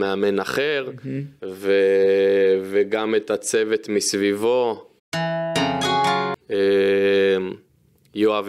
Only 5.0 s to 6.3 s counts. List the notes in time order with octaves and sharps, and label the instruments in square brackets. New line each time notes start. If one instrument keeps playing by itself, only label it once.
[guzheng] E3
F2 C#3 A#5
F#4 G#4 G#5
F#3 F4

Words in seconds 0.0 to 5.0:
מאמן אחר, ו, וגם את הצוות מסביבו,